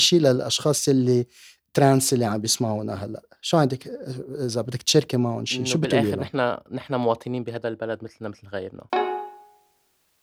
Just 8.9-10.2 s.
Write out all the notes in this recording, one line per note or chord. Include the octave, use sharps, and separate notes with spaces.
F#4 G#4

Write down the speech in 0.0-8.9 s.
شيء للأشخاص اللي trans اللي عم بيسمعونا هلأ؟ شو عندك؟ إذا بدك تشاركي معهم شيء شو بتقولي بالآخر نحن نحن مواطنين بهذا البلد مثلنا مثل غيرنا.